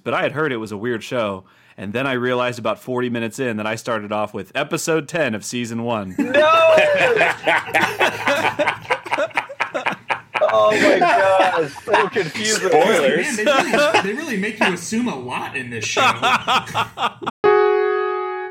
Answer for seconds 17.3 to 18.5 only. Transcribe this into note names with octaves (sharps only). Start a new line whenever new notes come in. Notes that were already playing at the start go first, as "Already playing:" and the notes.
F#4 G#4